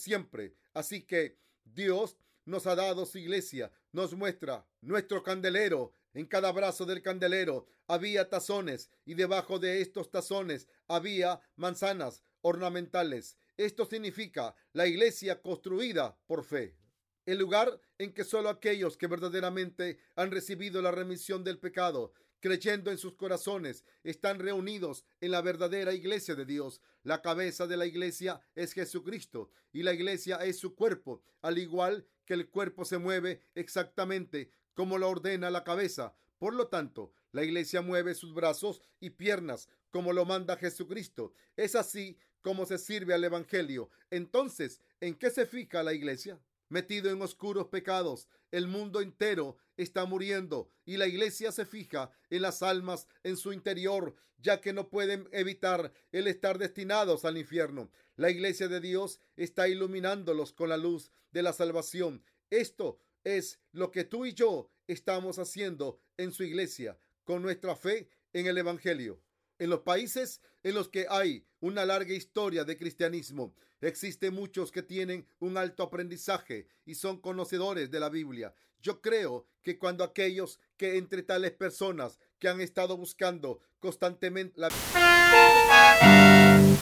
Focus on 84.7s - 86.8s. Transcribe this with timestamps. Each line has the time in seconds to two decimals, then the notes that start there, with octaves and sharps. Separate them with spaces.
84.96 F4
85.31 A#4 A5
85.70 B3 C#5 E5 G#5
86.01 D2 G2 G3 F#4 A#4 F5